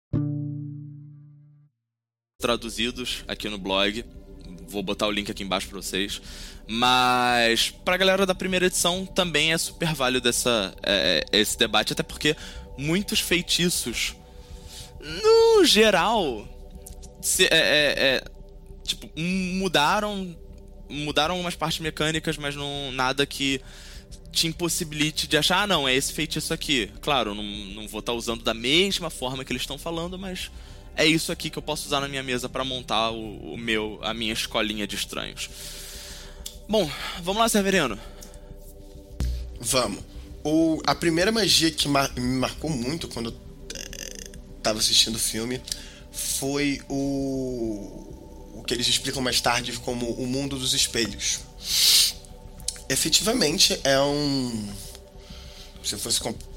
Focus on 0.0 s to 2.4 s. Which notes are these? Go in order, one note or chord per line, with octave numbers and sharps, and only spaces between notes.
A#2 D3 C#4 D4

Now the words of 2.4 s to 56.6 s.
traduzidos aqui no blog. Vou botar o link aqui embaixo para vocês. Mas pra galera da primeira edição também é super válido essa, é, esse debate, até porque muitos feitiços, no geral, se, é, é, é tipo, mudaram mudaram algumas partes mecânicas, mas não nada que te impossibilite de achar, ah, não, é esse feitiço aqui. Claro, não, não vou estar tá usando da mesma forma que eles estão falando, mas é isso aqui que eu posso usar na minha mesa para montar o, o, meu, a minha escolinha de estranhos. Bom, vamos lá, Severino. Vamos. O, a primeira magia que mar, me marcou muito quando eu estava assistindo o filme foi o, o que eles explicam mais tarde como o mundo dos espelhos efetivamente é um. Se fosse